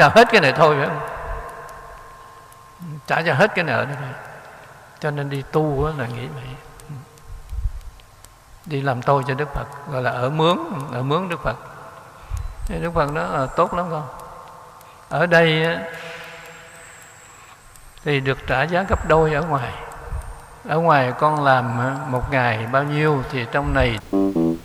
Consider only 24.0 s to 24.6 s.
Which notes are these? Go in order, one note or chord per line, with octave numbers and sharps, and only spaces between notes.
G2
E2